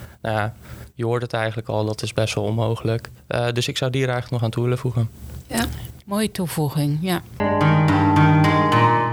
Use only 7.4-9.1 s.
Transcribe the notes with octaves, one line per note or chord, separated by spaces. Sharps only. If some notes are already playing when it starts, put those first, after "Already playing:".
Already playing: G2 G#3 D5
D#3
G2
D#3
G#3
A#2